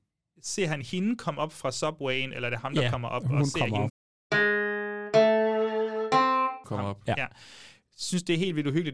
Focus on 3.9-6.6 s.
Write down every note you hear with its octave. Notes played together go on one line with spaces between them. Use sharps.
G#3
A3
C4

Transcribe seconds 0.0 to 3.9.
ser han hende komme op fra subwayen, eller er det ham, der Ja, kommer op hun og ser kommer hende op.